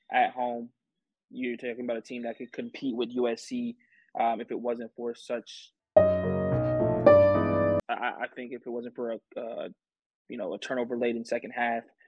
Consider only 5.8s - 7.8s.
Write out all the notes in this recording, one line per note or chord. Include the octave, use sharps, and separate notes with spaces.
F#2 D#5
C#3 F#3 A#3
B1
A#2 F3 A3
G2 D5
E3 G#3 B3 D#4